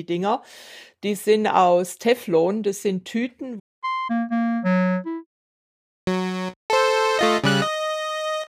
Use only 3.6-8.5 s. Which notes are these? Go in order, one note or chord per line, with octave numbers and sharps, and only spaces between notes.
C6
A#3
A#3
F#3
E4
F#3
A4 C5
A3 F4 D#5
C#3 G3 F#6
D#5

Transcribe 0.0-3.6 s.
Dinger. Die sind aus Teflon. Das sind Tüten,